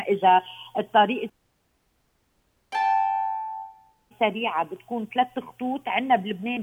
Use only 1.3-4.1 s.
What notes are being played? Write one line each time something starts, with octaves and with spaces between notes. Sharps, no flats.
G5 A5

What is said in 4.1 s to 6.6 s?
السريعة بتكون ثلاث خطوط عندنا بلبنان